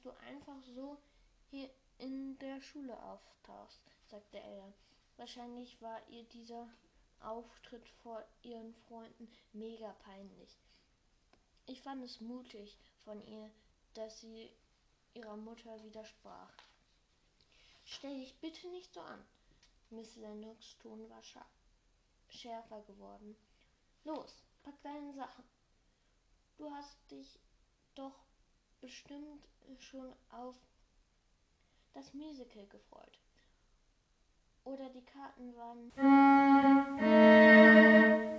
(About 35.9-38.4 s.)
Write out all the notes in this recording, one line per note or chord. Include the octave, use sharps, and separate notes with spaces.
C#4
A3 D#4